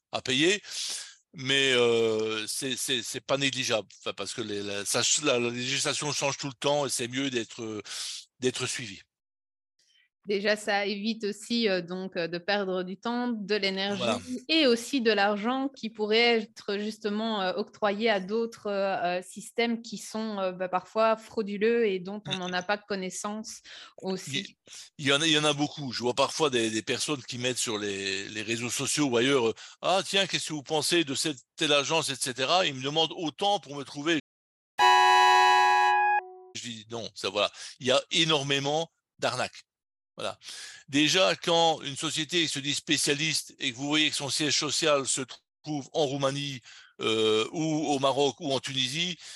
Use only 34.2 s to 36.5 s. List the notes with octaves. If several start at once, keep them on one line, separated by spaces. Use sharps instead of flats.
F#4 G#5 B5